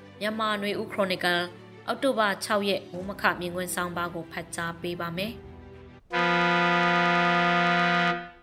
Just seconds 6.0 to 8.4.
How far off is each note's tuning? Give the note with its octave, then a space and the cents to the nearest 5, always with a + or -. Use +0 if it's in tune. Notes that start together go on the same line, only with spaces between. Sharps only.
F3 +0 B3 -5